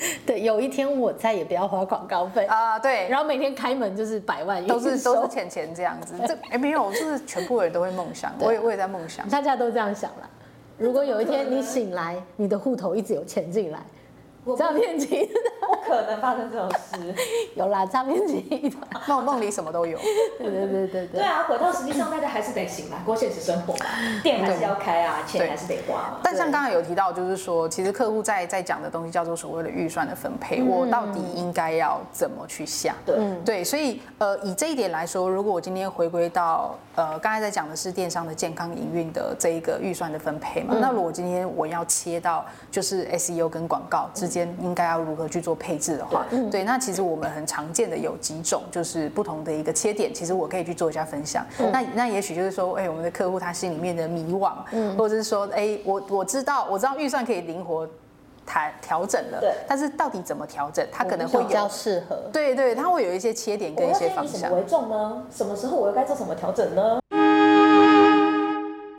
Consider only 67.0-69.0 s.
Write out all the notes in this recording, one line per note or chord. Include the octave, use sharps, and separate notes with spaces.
D#4 G#4